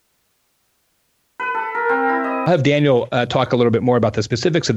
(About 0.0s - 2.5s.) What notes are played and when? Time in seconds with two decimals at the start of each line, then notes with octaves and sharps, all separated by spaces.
1.40 B4
1.55 A4
1.75 A#4
1.89 C4
2.09 E4
2.24 D#5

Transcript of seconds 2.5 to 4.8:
have Daniel uh, talk a little bit more about the specifics of